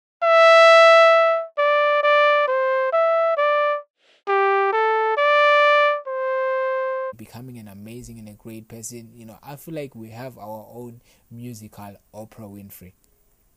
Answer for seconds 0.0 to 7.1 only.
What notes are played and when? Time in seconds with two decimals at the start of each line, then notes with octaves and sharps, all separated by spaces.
0.23 E5
1.58 D5
2.03 D5
2.48 C5
2.93 E5
3.38 D5
4.28 G4
4.73 A4
5.17 D5
6.08 C5